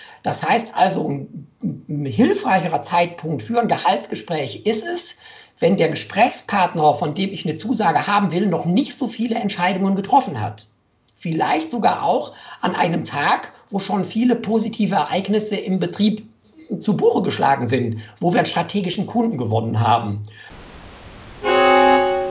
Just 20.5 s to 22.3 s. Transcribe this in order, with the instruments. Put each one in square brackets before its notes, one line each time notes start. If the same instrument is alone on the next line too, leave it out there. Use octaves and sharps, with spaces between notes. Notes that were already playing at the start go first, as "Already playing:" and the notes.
[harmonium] C4 G#4 [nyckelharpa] F#4 C#5